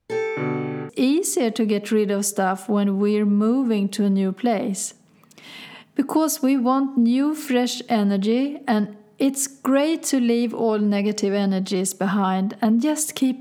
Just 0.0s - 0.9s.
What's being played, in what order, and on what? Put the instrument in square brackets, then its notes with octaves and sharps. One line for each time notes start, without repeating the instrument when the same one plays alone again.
[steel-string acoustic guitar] G4 A4
[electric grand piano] B2 D3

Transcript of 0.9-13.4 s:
easier to get rid of stuff when we're moving to a new place. Because we want new, fresh energy, and it's great to leave all negative energies behind and just keep